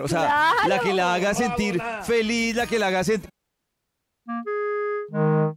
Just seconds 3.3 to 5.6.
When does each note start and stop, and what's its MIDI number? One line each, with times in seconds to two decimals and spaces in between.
4.28 4.40 58
4.46 5.04 68
5.11 5.46 51
5.11 5.46 56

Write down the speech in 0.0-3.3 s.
O sea, Claro. la que la haga sentir feliz, la que la haga sentir.